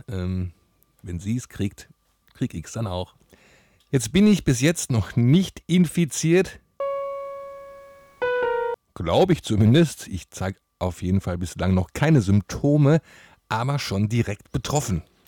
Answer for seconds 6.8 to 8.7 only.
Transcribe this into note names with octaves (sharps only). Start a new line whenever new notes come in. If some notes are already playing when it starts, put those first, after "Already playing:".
Already playing: C#5
B4
A#4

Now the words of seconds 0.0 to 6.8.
Ähm, wenn sie es kriegt, krieg ich es dann auch. Jetzt bin ich bis jetzt noch nicht infiziert,